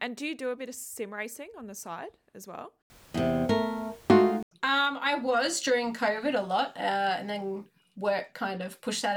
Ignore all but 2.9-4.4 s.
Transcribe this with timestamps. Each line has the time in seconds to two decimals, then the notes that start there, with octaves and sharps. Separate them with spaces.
3.14 E2 C3
3.49 A3 A#4
4.10 G#3 A3 D#4 F4 F#4